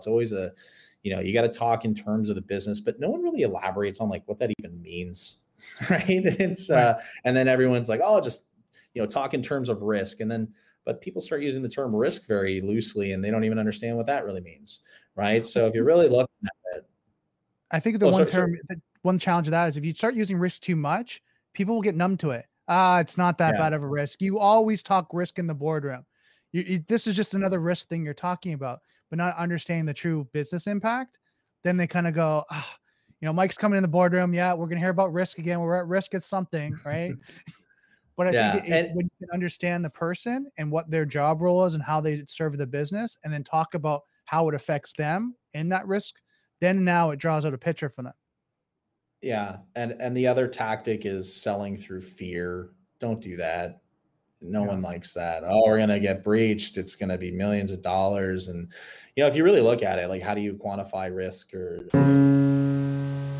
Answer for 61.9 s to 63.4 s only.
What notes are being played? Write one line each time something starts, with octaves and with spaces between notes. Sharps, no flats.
C#3